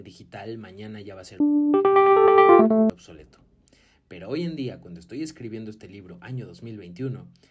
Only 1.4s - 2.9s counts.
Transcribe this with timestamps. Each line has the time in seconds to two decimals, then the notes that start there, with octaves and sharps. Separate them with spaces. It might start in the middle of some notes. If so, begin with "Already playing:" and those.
Already playing: D4
1.74 G4
1.85 G4
1.96 G4
2.07 G4
2.17 A4
2.28 G4
2.38 G4
2.49 F4
2.59 A3
2.70 A3